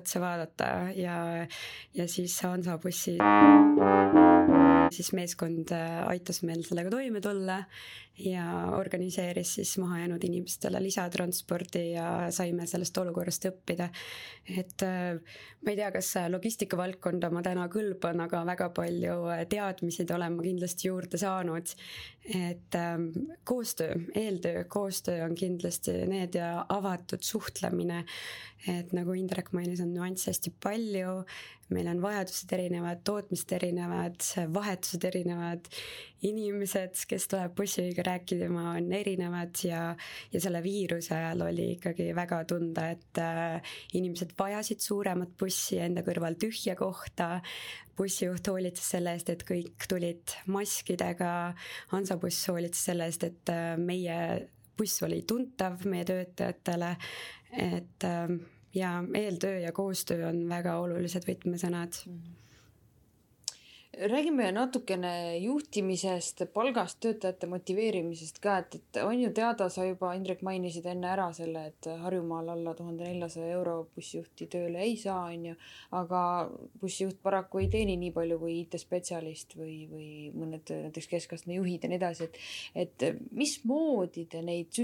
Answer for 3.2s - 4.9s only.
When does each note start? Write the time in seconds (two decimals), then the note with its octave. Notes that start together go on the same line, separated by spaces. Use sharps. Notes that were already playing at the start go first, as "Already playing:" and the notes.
Already playing: G#2
3.41 D4
3.77 G2 G#4
4.13 F2 D#4
4.48 E2 C#4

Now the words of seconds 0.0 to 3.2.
otsa vaadata ja, ja siis Hansabussi